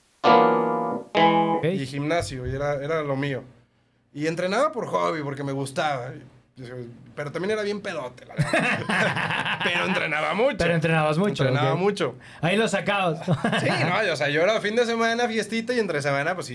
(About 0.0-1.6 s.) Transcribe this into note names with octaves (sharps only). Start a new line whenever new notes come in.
E3 F#3 A#3 B3 D4 F4
E3 G#3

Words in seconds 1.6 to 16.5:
y gimnasio, y era, era lo mío. Y entrenaba por hobby, porque me gustaba. Pero también era bien pedote, la verdad. Pero entrenaba mucho. Pero entrenabas mucho. Entrenaba mucho. Ahí lo sacabas. Sí, no, o sea, yo era fin de semana, fiestita, y entre semana, pues sí